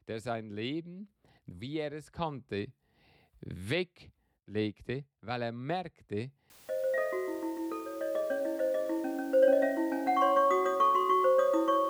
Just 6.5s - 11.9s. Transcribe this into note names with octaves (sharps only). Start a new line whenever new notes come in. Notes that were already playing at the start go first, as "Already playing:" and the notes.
C5 D#5
C5
E5
A4 D#5
F#4
E4
E4
E4
A4
C#5
C#5 D#5
G#4 D#5
C#4 C#5
E4 D#5
C5 D#5
G#4 D#5
E4
C#4
C#4
C5
C#5
C#4 D#5
C#4 E5
E4
C#4 G#5
C#4 F#5
C#6
C#5 C6
C#5 C#6
F#4 D#6
C#5 D#6
A4 C#6
F#4 C6
F#4 C#6
C5
C#5 D#6
E4 D#6
C#5 C#6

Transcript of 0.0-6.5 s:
der sein Leben, wie er es kannte, weglegte, weil er merkte,